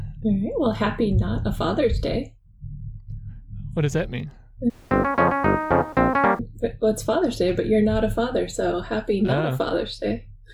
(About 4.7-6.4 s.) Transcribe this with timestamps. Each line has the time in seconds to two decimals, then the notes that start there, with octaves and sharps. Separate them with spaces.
4.91 G1 C4
5.05 C#4
5.18 F2 C#3 F3 C#4
5.31 C#4
5.44 G1 D#4
5.71 F2 C#3 F3
5.97 A#1 C4
6.15 C#4
6.24 G3 A#3